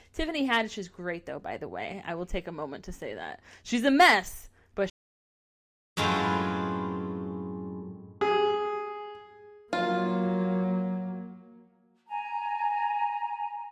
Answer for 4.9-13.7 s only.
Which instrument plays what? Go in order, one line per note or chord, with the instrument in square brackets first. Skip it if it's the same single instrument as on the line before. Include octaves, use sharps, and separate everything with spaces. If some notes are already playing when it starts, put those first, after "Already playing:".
[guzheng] F#2 A2 G#3 C4 F4 B4
[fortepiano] G#4
[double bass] F#3 A#3 [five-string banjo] F4
[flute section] G#5 A#5